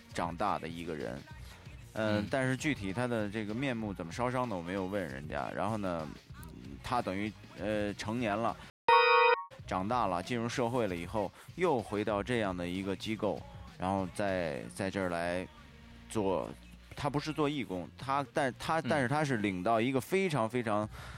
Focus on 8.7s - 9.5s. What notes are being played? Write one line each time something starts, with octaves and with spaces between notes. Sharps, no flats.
A#4 B4 A#5 C#6 D#6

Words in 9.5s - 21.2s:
长大了，进入社会了以后，又回到这样的一个机构，然后在在这儿来做，他不是做义工，他但他但是他是领到一个非常非常。